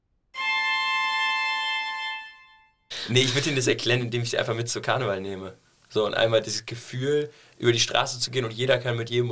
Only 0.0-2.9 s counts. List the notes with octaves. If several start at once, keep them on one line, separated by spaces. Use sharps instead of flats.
A5 C6